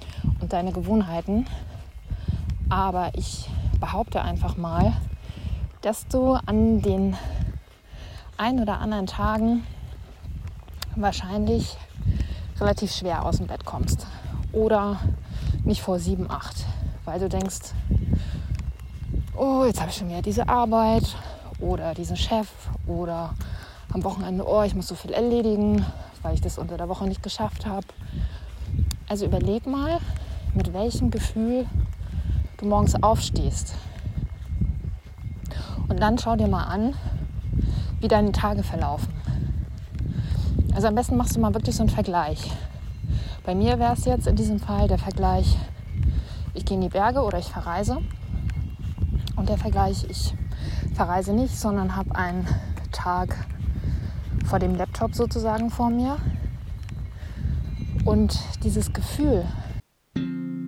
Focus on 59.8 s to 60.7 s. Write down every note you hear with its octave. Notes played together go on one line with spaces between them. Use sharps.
D3 F3 C4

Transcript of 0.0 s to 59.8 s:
und deine Gewohnheiten. Aber ich behaupte einfach mal, dass du an den ein oder anderen Tagen wahrscheinlich relativ schwer aus dem Bett kommst. Oder nicht vor sieben, acht, weil du denkst, oh, jetzt habe ich schon wieder diese Arbeit oder diesen Chef oder am Wochenende, oh, ich muss so viel erledigen, weil ich das unter der Woche nicht geschafft habe. Also überleg mal, mit welchem Gefühl du morgens aufstehst. Und dann schau dir mal an, wie deine Tage verlaufen. Also am besten machst du mal wirklich so einen Vergleich. Bei mir wäre es jetzt in diesem Fall der Vergleich, ich gehe in die Berge oder ich verreise. Und der Vergleich, ich verreise nicht, sondern habe einen Tag vor dem Laptop sozusagen vor mir. Und dieses Gefühl,